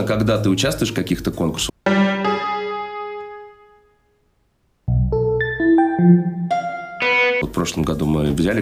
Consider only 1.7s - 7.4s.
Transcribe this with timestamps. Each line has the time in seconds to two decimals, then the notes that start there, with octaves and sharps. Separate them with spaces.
1.86 G3
2.24 G#4
4.88 B1
5.12 A4
5.41 A6
5.60 E4
5.78 G5
5.99 F3
6.51 F5
7.02 B3 B4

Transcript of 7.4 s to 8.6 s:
вот в прошлом году мы взяли